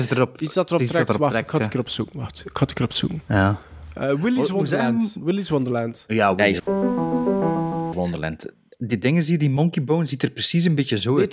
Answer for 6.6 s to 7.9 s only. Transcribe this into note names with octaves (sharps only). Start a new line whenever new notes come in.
G3
B3
E3
B3
G3
E3
E3
E3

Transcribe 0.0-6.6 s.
is erop... Iets dat erop trekt. Wacht, trekt, ik ga het erop zoeken. Wacht, ik ga het erop zoeken. Ja. Eh, Willy's Wonderland. Willy's Wonderland. Ja, Willy's.